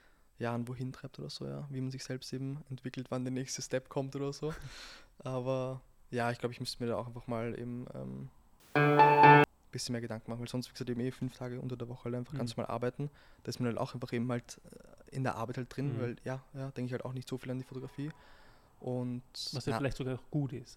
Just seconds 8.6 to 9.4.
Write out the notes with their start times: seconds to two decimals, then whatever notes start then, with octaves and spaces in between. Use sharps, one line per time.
8.75 D3
8.99 A5
9.23 D3 A5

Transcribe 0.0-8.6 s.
Jahren wohin treibt oder so, ja. Wie man sich selbst eben entwickelt, wann der nächste Step kommt oder so. Aber ja, ich glaube, ich müsste mir da auch einfach mal eben ähm,